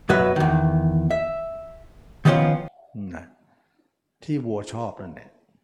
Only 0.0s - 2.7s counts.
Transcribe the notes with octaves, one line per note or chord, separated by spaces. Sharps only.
F#2 B2 F#3 F#4 B4 E5
E2 D#3
E5
D#3 F3 G3 B3 C#4 F4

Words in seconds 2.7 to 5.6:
นะที่วัวชอบนั่นแหละ